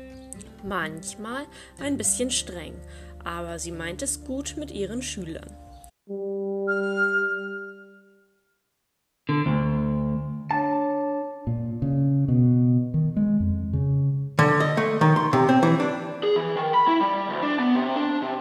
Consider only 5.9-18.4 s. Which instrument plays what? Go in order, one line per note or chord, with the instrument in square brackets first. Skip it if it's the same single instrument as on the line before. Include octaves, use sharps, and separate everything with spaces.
[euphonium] G3
[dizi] F6
[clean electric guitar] D3
D2
[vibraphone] D4 C#5 [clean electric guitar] A5
[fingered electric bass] A#2
C#3
B2
D#3
G#3
F2
C#3
[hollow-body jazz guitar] D3
D#5
A3
D#3
C6
C3
C4
E3
D4
[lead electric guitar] G#4
E3
D#3
B5
E4
G3
D2
D4
B3
C3
D4
C3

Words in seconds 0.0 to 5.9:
Manchmal ein bisschen streng, aber sie meint es gut mit ihren Schülern.